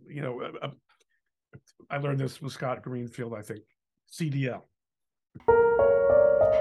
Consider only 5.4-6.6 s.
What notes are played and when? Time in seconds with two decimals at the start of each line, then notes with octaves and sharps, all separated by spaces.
5.48 A#4
5.79 C#5
6.10 D5
6.41 D#5